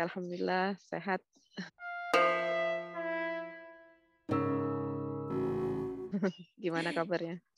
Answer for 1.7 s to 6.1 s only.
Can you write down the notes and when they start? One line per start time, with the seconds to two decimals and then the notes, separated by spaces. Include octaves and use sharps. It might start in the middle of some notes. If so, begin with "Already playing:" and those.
1.80 F5
2.14 F3 E5
2.95 E4
4.29 G#2 C#3 D#4 A#4 E6
5.29 A1 F#4